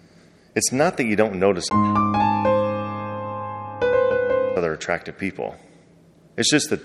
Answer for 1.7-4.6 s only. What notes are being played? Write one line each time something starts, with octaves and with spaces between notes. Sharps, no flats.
G#2 G#3 C6
D6
G#5
A5
C5
B4
C5
B4
C5